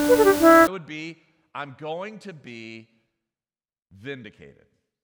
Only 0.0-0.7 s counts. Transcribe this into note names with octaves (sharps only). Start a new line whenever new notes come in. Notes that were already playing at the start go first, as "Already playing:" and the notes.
Already playing: D4
B4
A4
G4
E4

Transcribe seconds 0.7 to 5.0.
would be, I'm going to be vindicated.